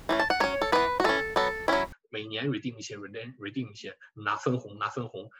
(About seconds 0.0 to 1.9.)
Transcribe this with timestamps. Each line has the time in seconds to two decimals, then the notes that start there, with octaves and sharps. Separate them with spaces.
0.09 E3 A3 C#4
0.19 A5
0.30 F#5
0.40 F#3 C#4 C#5
0.62 A4
0.72 E3 B3 B4
1.00 F#4
1.04 E3 C#4 A4
1.36 F#3 B3 A4
1.68 F#3 C#4 E4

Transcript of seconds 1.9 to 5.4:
每年 redeem 一些，redeem redeem 一些，拿分红拿分红。